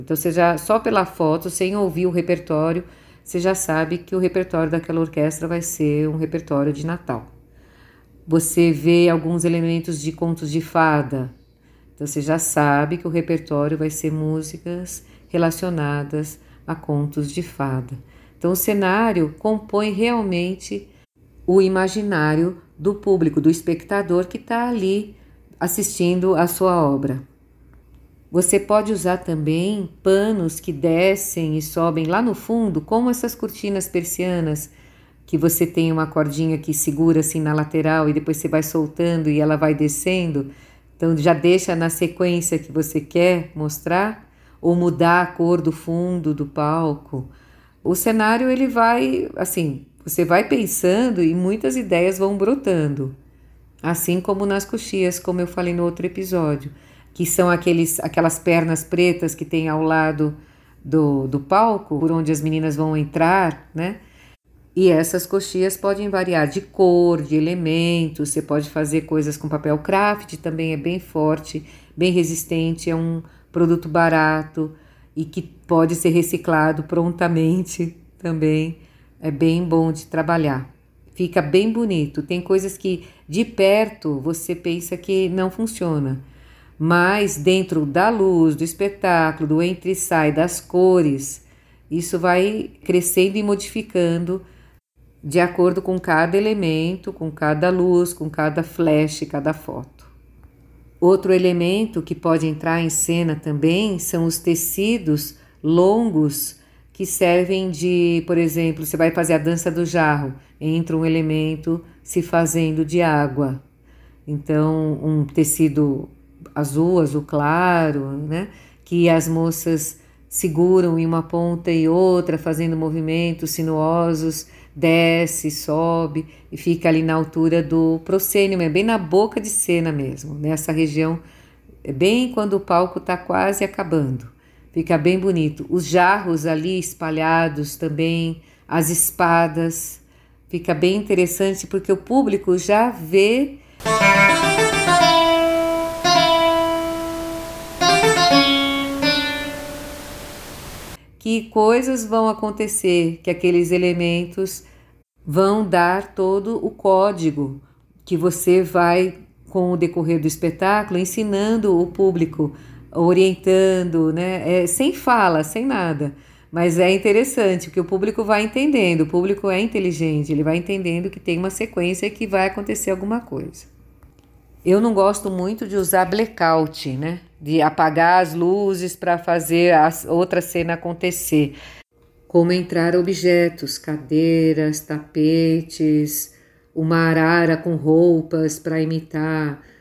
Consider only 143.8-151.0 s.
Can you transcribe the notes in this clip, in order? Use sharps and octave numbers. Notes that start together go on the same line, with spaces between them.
A3
G3
G3
E4
G4
A4
G4
F4
E4
F4
E4
F4
G4
A4
F4
C#4
D4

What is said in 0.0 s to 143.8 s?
Então você já só pela foto, sem ouvir o repertório, você já sabe que o repertório daquela orquestra vai ser um repertório de Natal. Você vê alguns elementos de contos de fada, então você já sabe que o repertório vai ser músicas relacionadas a contos de fada. Então o cenário compõe realmente o imaginário do público, do espectador que está ali assistindo a sua obra. Você pode usar também panos que descem e sobem lá no fundo, como essas cortinas persianas, que você tem uma cordinha que segura assim na lateral e depois você vai soltando e ela vai descendo. Então já deixa na sequência que você quer mostrar ou mudar a cor do fundo do palco. O cenário ele vai assim, você vai pensando e muitas ideias vão brotando. Assim como nas coxias, como eu falei no outro episódio que são aqueles, aquelas pernas pretas que tem ao lado do, do palco, por onde as meninas vão entrar, né? E essas coxias podem variar de cor, de elementos, você pode fazer coisas com papel craft, também é bem forte, bem resistente, é um produto barato e que pode ser reciclado prontamente também, é bem bom de trabalhar. Fica bem bonito. Tem coisas que de perto você pensa que não funciona, mas dentro da luz, do espetáculo, do entre e sai, das cores, isso vai crescendo e modificando de acordo com cada elemento, com cada luz, com cada flash, cada foto. Outro elemento que pode entrar em cena também são os tecidos longos que servem de, por exemplo, você vai fazer a dança do jarro, entra um elemento se fazendo de água. Então, um tecido azul, azul claro, né? Que as moças seguram em uma ponta e outra, fazendo movimentos sinuosos, desce, sobe e fica ali na altura do proscênio, é bem na boca de cena mesmo, nessa região, é bem quando o palco está quase acabando. Fica bem bonito. Os jarros ali espalhados também, as espadas, fica bem interessante porque o público já vê